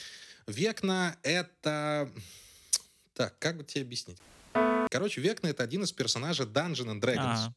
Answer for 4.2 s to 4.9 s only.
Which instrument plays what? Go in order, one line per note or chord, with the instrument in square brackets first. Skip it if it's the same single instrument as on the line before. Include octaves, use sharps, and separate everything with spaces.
[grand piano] A3 B3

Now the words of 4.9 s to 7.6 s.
Короче, Векна— это один из персонажей Dungeon and Dragons, А-а-а.